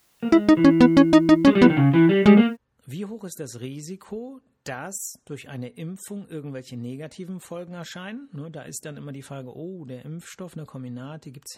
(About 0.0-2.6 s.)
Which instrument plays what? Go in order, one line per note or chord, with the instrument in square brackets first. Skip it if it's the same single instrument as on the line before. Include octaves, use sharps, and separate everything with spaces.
[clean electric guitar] A#3
[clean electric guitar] G#3 [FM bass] E4
[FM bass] D#4
[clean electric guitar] E3
[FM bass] C#4
B3
C#4
D#4
D#4
[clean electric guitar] G#3 [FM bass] C#4
[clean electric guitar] G3
[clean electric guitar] E3 [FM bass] B3
[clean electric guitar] D#3
C#3
E3
G3
[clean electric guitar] G3 [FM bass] G#3
[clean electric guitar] A#3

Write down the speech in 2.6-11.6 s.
Wie hoch ist das Risiko, dass durch eine Impfung irgendwelche negativen Folgen erscheinen? Ne, da ist dann immer die Frage, oh, der Impfstoff, eine Kombinat, die gibt es